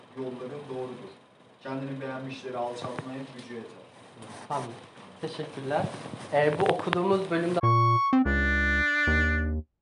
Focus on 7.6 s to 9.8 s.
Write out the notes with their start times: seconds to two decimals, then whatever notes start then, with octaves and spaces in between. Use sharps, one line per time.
7.63 A#2 C#6
8.13 C4
8.25 C#2 D4
9.07 D#2